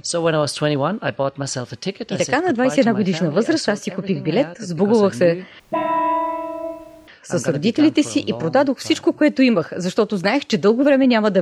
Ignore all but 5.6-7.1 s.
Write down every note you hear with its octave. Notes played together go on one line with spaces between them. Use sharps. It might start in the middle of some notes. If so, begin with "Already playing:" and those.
D#4 E4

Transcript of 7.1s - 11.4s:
с родителите си и продадох всичко, което имах, защото знаех, че дълго време няма да